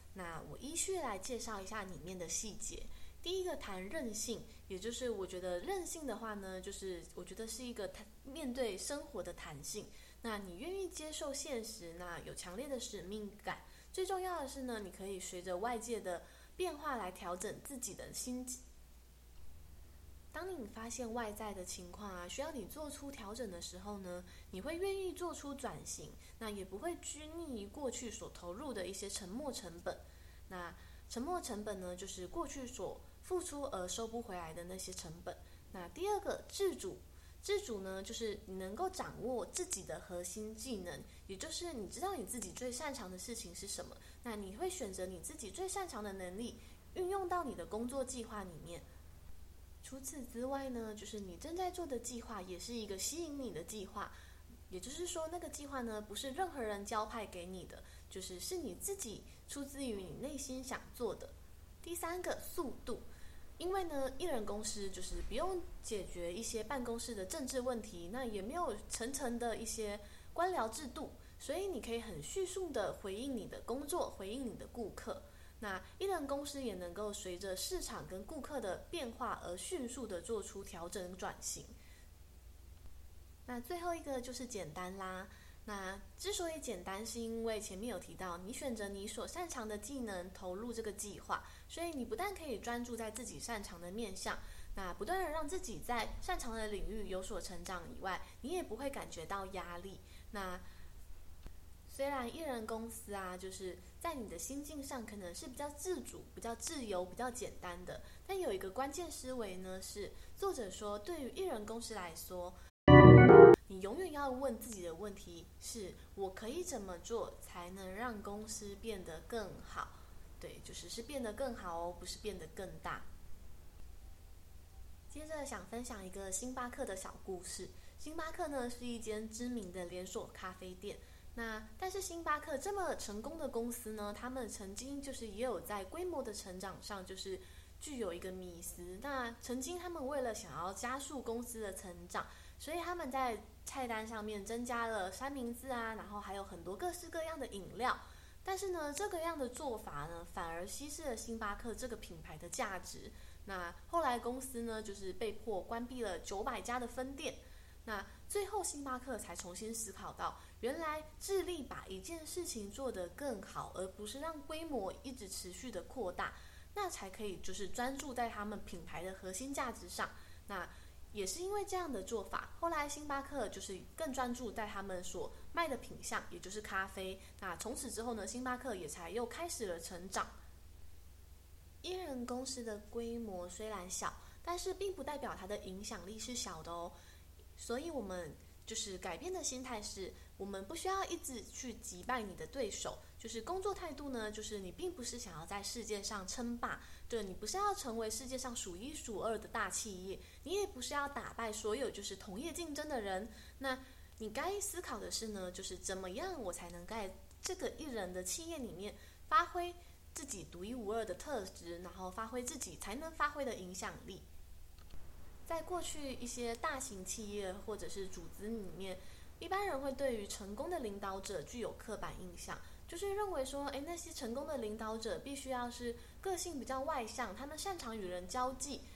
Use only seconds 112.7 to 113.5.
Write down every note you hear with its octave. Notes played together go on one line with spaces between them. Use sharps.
E2 C3 D4 F#4 D5 B5
B2 D#3 F#3
F#5
F4 G4 G#4 A#4